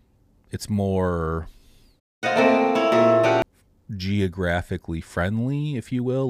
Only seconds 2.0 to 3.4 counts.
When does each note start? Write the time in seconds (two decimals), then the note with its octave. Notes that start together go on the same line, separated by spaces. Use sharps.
2.23 F4 C5 D#5 F#5
2.36 A3 A#3 C4
2.75 E4 C#5
2.92 A#2 G#4 E5
3.23 C#4 D4 G4 F#5